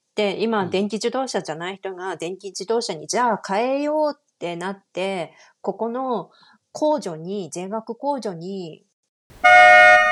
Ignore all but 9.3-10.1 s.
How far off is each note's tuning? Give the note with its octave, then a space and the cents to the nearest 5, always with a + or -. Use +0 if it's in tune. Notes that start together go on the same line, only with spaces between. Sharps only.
D#5 -20 F#5 -40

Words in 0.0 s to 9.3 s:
で、今、電気自動車じゃない人が電気自動車にじゃあ変えようってなって、ここの控除に、税額控除に、